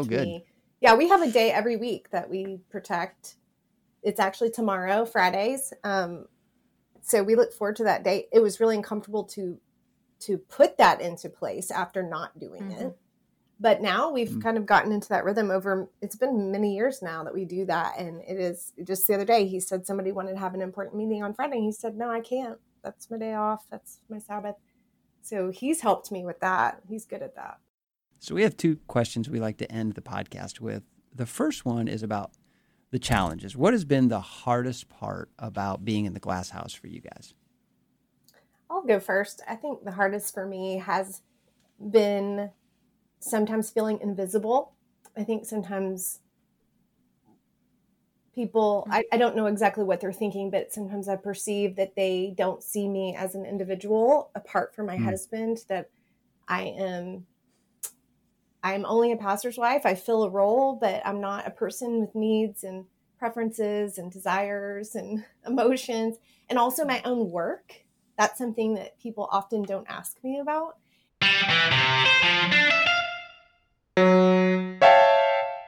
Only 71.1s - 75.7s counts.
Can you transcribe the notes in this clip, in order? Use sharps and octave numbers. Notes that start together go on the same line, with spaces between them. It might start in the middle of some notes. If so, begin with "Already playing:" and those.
G3
E3
C3
C5
F3
D4
E5
F5
F#3
C#5 E5 F5 G5 A5